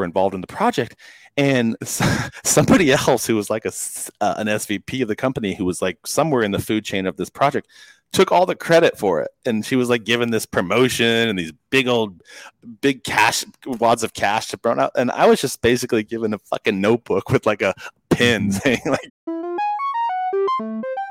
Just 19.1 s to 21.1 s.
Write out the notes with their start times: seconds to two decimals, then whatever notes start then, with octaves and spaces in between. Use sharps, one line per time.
19.27 E4
19.43 F4
19.58 G#5
19.79 C#6
19.94 A#5
20.09 F#5
20.33 G4
20.48 C6
20.60 A3
20.83 C5
20.97 G5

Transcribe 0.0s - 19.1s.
involved in the project and somebody else who was like a uh, an SVP of the company who was like somewhere in the food chain of this project took all the credit for it. And she was like given this promotion and these big old big cash wads of cash to burn out. And i was just basically given a fucking notebook with like a pin saying like